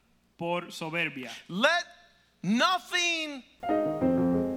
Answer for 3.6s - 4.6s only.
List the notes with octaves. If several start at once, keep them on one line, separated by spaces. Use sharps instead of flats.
F5
G#3 D#4 D#5
D#3
F2 C4 C5
F2
G#3